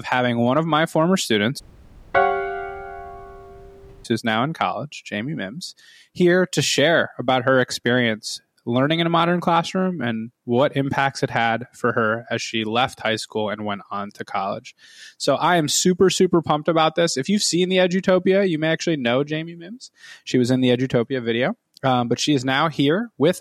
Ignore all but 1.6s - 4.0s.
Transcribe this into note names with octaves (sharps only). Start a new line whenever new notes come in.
G4 C#5 F5 F#5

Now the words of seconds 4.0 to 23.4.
who's now in college, Jamie Mims, here to share about her experience learning in a modern classroom and what impacts it had for her as she left high school and went on to college. So I am super, super pumped about this. If you've seen the Edutopia, you may actually know Jamie Mims. She was in the Edutopia video. Um, but she is now here with